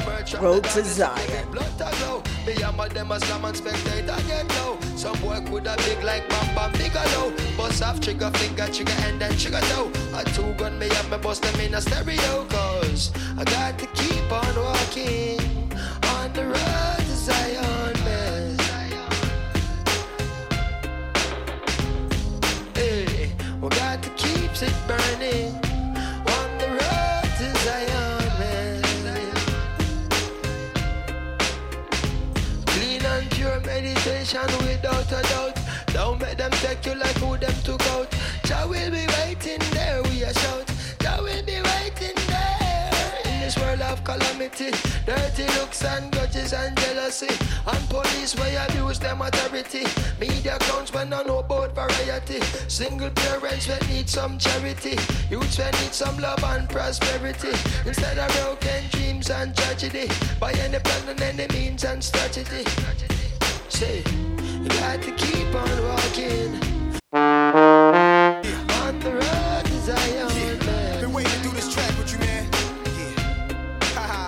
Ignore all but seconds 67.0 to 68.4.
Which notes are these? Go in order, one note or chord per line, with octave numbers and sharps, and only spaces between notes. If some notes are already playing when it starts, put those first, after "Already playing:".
D3
D#3
F3